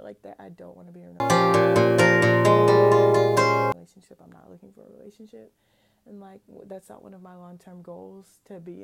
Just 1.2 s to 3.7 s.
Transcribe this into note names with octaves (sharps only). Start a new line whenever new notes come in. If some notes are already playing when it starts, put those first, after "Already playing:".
Already playing: A#2 C#4 F4
F3 G4
A#2
A#2
F3 A#4
A#2
G#3
G3
F4
F4
C#4 C5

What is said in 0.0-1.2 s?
like that I don't want to be in a